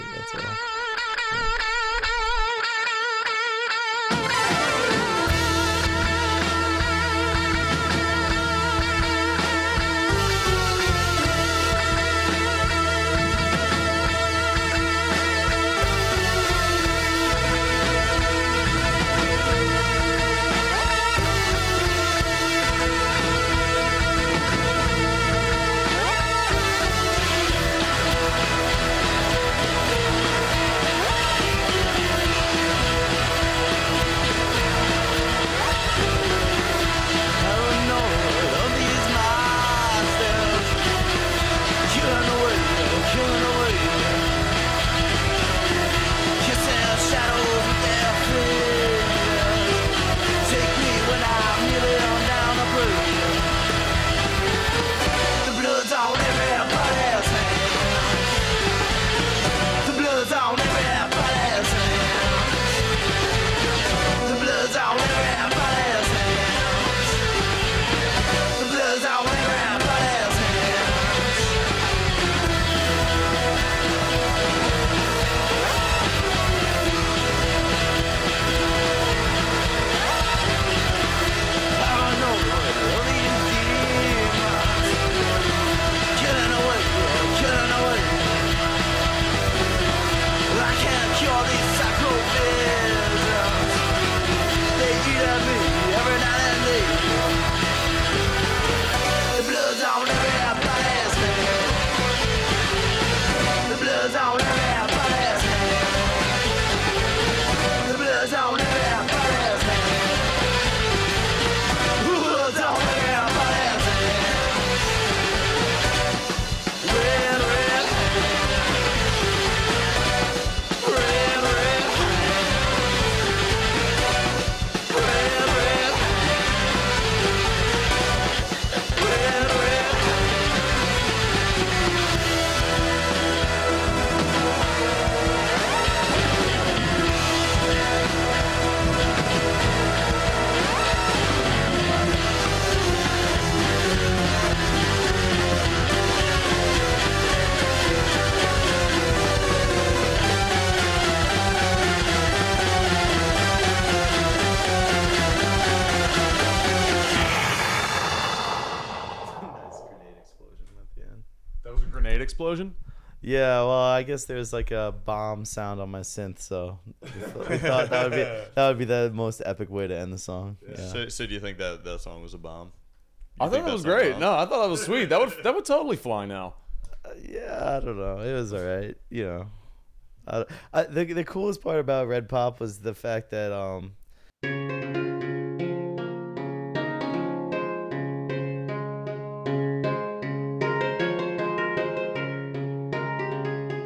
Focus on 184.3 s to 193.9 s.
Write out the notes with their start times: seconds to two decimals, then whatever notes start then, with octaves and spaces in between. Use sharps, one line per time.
184.43 C#3 C#5
184.69 C5
184.82 C#3
184.94 F4
185.21 C#3
185.59 F3
185.98 A#3
186.37 C#3
186.75 A#3 D#4
187.01 C#4
187.14 F3
187.52 G#3 C5
187.91 C#3
188.29 C#3 C5
188.68 G#3
189.07 G#3
189.46 C#3
189.84 G#3 C5
190.22 C#3
190.61 G#3 A#4
190.81 C5
191.00 F3 C#5
191.19 C5
191.38 G#3 C5
191.58 A#4
191.77 G#3 C5
191.97 C5
192.15 C#3 A#4
192.54 C#3
192.93 G#3 A#4
193.19 G4
193.31 C#3
193.45 G#4
193.70 G#4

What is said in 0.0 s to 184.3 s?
That's all. Explosion? Yeah, well, I guess there's like a bomb sound on my synth, so we thought that would be that would be the most epic way to end the song. Yeah. So, so do you think that that song was a bomb? You I think thought that was great. bomb? No, I thought that was sweet. That would that would totally fly now. yeah, I don't know. It was all right. You know, I, I, the the coolest part about Red Pop was the fact that um,